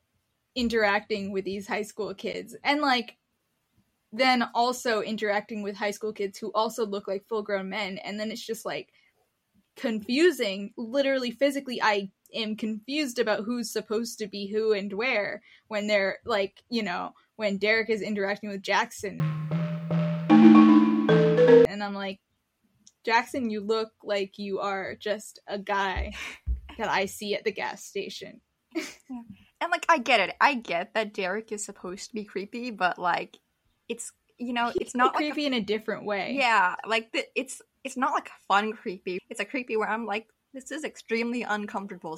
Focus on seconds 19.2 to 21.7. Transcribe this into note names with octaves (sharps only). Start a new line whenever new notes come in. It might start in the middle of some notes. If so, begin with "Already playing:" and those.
Already playing: D#3
E3
E3
A3 D#4
E4
D#4
D4
E3 A4
B4
C4 A#4